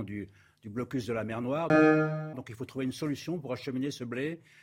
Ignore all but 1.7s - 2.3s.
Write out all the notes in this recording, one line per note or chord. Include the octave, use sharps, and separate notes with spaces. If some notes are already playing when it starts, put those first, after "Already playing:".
Already playing: D#3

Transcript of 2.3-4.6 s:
Donc il faut trouver une solution pour acheminer ce blé